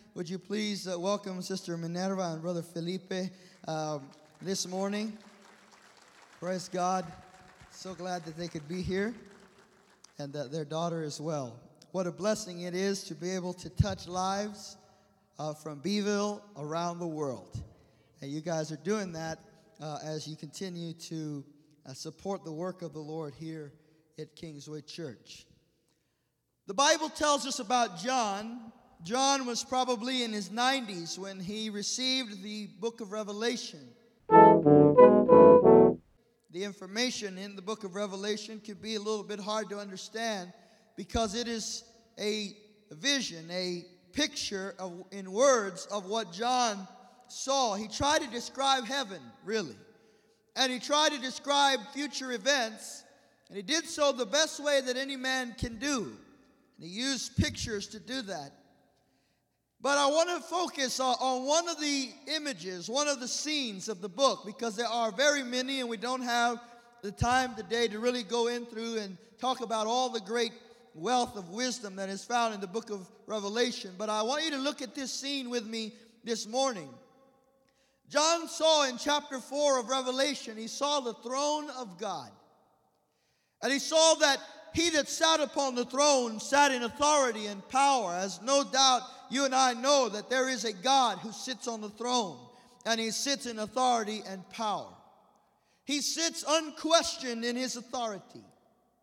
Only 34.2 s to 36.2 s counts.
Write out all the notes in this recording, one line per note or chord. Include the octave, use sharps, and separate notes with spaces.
F#2 E3 G#3 A4
G#1 F#2 D3
B1 B2 G#3 B4
G#1 F#2 E3 A3 B4
E2 B2 F#3 A3